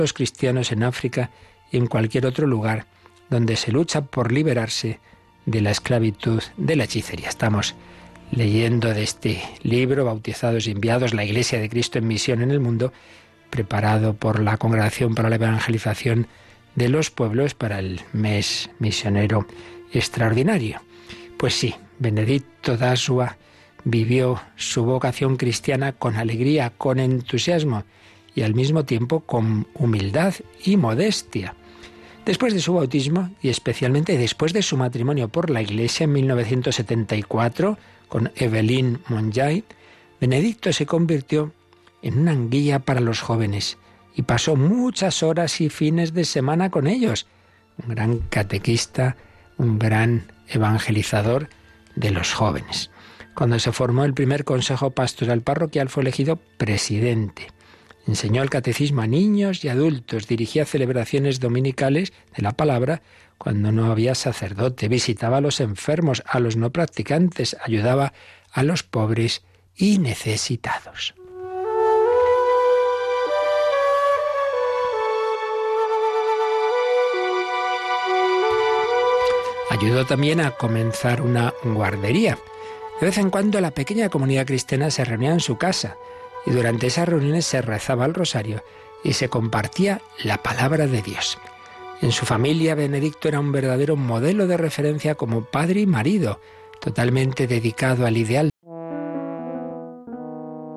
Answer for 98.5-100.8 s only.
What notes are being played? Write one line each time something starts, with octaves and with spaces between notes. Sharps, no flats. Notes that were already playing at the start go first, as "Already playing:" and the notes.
E3
D4
C#4
B3
C4
B3
C4
B3
A#3
D#3 B3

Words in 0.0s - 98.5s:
los cristianos en África y en cualquier otro lugar donde se lucha por liberarse de la esclavitud de la hechicería. Estamos leyendo de este libro, Bautizados y Enviados, la Iglesia de Cristo en Misión en el Mundo, preparado por la Congregación para la Evangelización de los Pueblos para el mes misionero extraordinario. Pues sí, Benedicto Dasua vivió su vocación cristiana con alegría, con entusiasmo y al mismo tiempo con humildad y modestia. Después de su bautismo y especialmente después de su matrimonio por la Iglesia en 1974 con Evelyn Monjay, Benedicto se convirtió en una anguilla para los jóvenes y pasó muchas horas y fines de semana con ellos. Un gran catequista, un gran evangelizador de los jóvenes. Cuando se formó el primer Consejo Pastoral Parroquial fue elegido presidente. Enseñó el catecismo a niños y adultos, dirigía celebraciones dominicales de la palabra cuando no había sacerdote, visitaba a los enfermos, a los no practicantes, ayudaba a los pobres y necesitados. Ayudó también a comenzar una guardería. De vez en cuando la pequeña comunidad cristiana se reunía en su casa y durante esas reuniones se rezaba el rosario y se compartía la palabra de Dios. En su familia, Benedicto era un verdadero modelo de referencia como padre y marido, totalmente dedicado al ideal